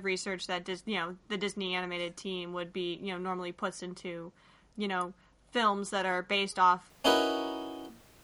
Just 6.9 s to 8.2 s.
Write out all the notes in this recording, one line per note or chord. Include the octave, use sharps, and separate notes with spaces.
C#4 D#4 E4 F#4 A#4 B4